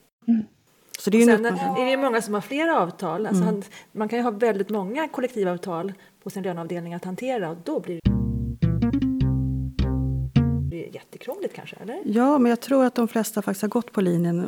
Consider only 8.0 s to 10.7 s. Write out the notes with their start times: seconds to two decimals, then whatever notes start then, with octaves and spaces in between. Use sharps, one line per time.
8.05 C2 A#2 G3
8.62 C2 A#2 E3
8.82 A#3
8.93 C#4
9.02 C4
9.20 C2 C3
9.79 C2 C3
10.36 E2 C#3 A#3